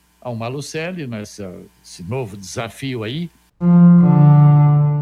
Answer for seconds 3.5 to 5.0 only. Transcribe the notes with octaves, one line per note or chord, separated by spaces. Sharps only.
F3
D3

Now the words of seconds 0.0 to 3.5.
ao Malucelli nesse novo desafio aí,